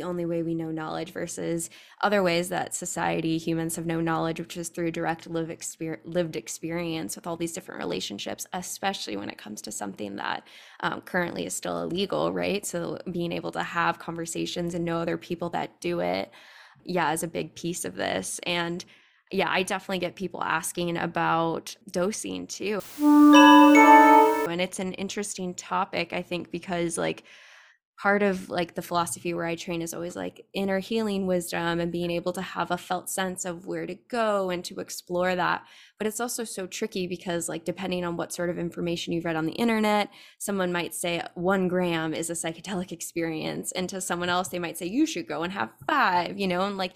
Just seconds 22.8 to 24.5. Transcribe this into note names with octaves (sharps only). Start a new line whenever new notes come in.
D4
C#5 B5 E7
D#4 A4 C#7